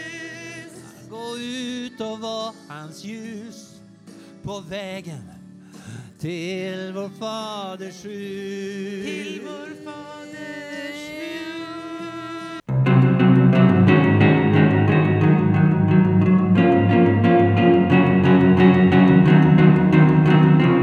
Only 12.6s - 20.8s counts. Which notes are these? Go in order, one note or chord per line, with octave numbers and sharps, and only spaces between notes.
C2
C3 F#3 C4
C2
C3 F#3 C4
C2
C3 F#3 C4
G#2
D#3 G#3 C#4 F#4
G#2
D#3 G#3 C#4 F#4
G#2
D#3 G#3 C#4 F#4
G#2
D#3 G#3 C#4 F#4
G#2
D#3 F#3
G#2
D#3 F#3
G#2
D#3 F#3
G#2
D#3
F#3
G#2
F3 A#3 C#4 F4
G#2
F3 A#3 C#4 F4
G#2
F3 A#3 C#4 F4
G#2
F3 A#3 C#4 F4
F#2
C#3 F#3 C#4 F#4
F#2
C#3 F#3 C#4 F#4
F#2
C#3 F#3 C#4 F#4
F#2
C#3 F#3 C#4 F#4
D#2
D#3 F#3 C4
D#2
D#3 F#3 C4
D#2
D#3 F#3 C4
D#2
D#3 F#3 C4
D#2
C#3 F3 C4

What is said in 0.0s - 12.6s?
Gå ut och var hans ljus på vägen till vår faders hus. Till vår faders hus.